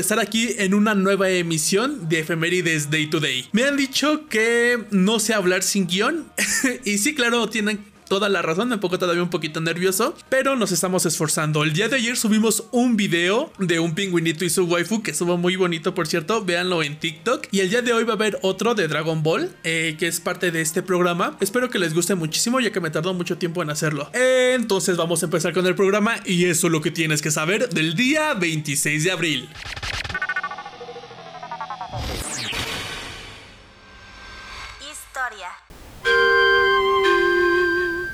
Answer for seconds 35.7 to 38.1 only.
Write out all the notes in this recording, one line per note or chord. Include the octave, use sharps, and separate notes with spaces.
G4 A#4 C6 G6
F4 G6